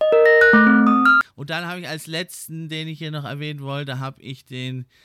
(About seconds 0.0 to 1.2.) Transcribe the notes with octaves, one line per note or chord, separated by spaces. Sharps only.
D#5
A#4
A#6
F#6
A3
C4
D#6
F6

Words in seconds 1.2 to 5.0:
Und dann habe ich als letzten, den ich hier noch erwähnen wollte, habe ich den